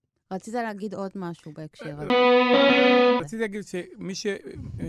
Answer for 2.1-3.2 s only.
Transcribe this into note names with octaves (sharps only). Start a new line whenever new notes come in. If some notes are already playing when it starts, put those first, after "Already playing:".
Already playing: B3
C#4
B3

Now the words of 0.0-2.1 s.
רצית להגיד עוד משהו בהקשר הזה.